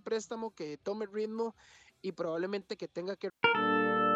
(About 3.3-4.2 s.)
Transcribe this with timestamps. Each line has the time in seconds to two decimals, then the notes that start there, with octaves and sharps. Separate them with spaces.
3.44 A#4
3.55 A#2 G3 A#3 D4 A4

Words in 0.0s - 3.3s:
préstamo que tome ritmo y probablemente que tenga que